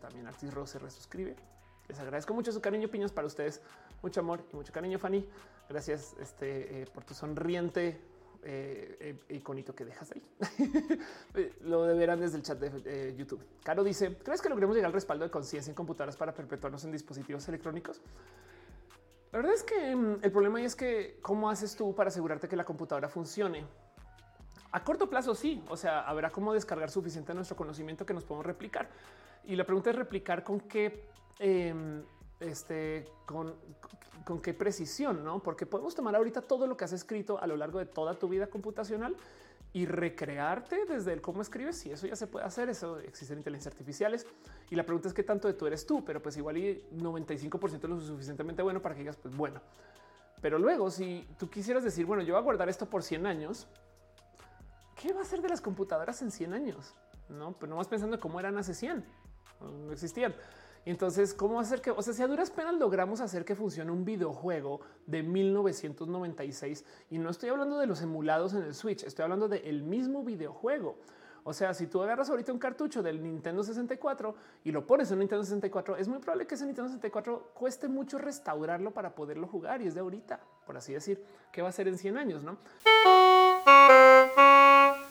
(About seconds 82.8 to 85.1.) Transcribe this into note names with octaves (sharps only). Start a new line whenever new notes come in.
A4
F#4
C#4
C4
C#4